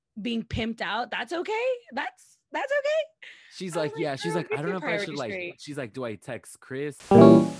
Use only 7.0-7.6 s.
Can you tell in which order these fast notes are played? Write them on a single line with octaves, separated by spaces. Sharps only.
G3 A#2 E3 C#4